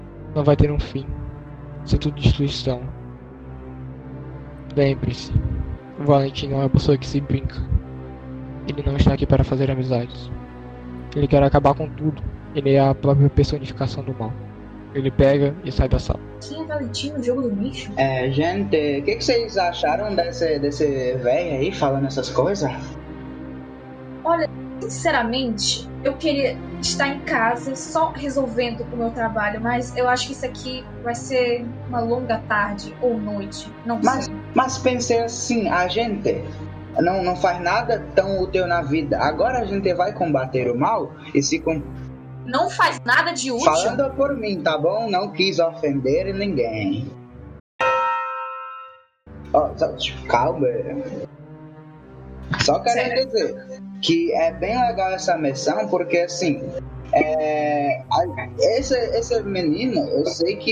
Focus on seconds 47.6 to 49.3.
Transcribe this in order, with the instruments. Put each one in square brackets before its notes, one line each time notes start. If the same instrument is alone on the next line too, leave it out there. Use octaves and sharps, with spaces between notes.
[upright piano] C5 [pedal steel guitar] A#5 [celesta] E6 F6 D#7